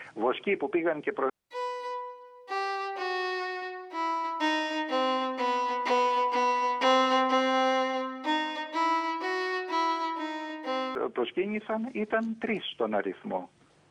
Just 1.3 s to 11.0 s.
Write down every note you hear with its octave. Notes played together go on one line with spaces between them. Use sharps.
B4
G4
F#4
E4
D#4
C4
B3
B3
B3
C4
C4
D#4
E4
F#4
E4
D#4
C4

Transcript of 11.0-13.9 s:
προσκύνησαν ήταν τρεις στον αριθμό.